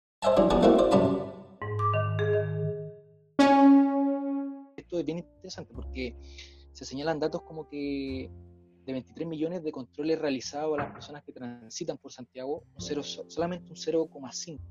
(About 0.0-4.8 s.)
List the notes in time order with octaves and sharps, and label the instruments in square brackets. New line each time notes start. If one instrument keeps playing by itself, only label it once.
[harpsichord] C5 D#5 E5 G#5 A5
E3 F#3 D4
F2 B3 G#4 D5 A5 D#6
A3 A#3 C4 D#4 E4 F#4
C5 D5
F#2 C3 D5 A5 B5 D#6
[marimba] G#2
D6
D#3
G#4
D#3
[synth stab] C#4